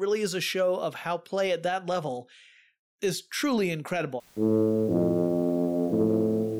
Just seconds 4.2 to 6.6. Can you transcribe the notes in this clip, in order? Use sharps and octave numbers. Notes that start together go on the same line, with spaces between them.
A2
F2
A2